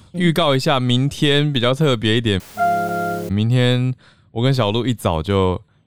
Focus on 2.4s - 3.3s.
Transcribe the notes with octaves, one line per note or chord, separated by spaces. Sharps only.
G#2 F3 G#3 F5
F5